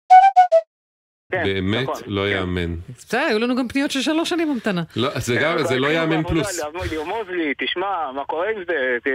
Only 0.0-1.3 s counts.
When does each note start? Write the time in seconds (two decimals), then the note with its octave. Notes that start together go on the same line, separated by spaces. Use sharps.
0.10 F#5
0.21 G5
0.36 F#5
0.51 E5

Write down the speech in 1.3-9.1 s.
באמת לא יאמן. בסדר, היו לנו גם פניות של שלוש שנים המתנה. לא, זה גם, זה לא יאמן פלוס. אמרו לי, לרמוז לי, תשמע, מה קורה עם זה?